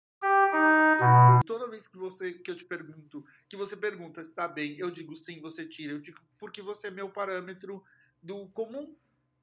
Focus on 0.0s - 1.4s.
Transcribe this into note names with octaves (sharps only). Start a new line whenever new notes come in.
G4
D#4
B2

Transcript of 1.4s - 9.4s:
Toda vez que você que eu te pergunto, que você pergunta se está bem, eu digo sim, você tira. Eu digo porque você é meu parâmetro do comum.